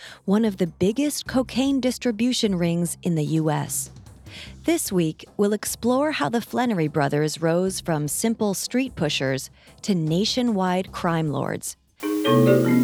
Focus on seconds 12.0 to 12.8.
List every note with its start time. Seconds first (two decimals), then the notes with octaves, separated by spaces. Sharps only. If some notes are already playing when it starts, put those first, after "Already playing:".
12.03 D#4 G#4
12.24 C3 A3 B3 E4 A4 C#5
12.46 E4 F#4 G4 C5 D5 D#6
12.65 F3 B3 C#4